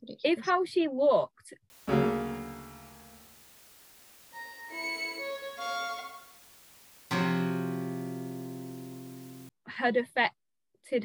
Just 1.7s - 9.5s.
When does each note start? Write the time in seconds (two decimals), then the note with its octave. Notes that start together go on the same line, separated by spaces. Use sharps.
1.87 D2 C#3 F#3 A#3
4.33 A#5
4.70 E4 C#7
5.20 C#5
5.58 F5 C#6
7.11 C3 F3 F#4 C#5